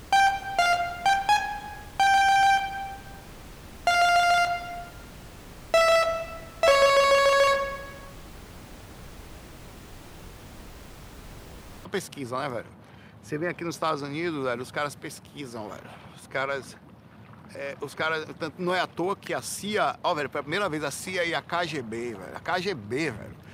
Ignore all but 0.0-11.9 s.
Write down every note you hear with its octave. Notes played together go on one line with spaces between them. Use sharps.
G5
F5
G5
G#5
G5
F5
E5
E5
C#5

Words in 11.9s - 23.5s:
a pesquisa, né, velho? Você vem aqui nos Estados Unidos, velho, os caras pesquisam, velho. Os caras é, os caras, não é à toa que a CIA, ó, velho, pela primeira vez a CIA e a KGB, velho, a KGB, velho,